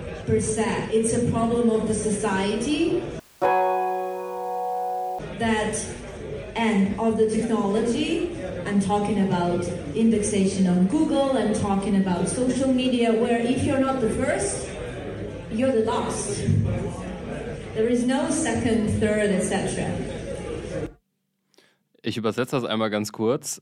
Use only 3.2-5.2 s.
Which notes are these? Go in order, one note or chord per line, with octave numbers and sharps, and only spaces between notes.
F#3 B4 G#5 C#6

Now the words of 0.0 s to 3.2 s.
per se. It's a problem of the society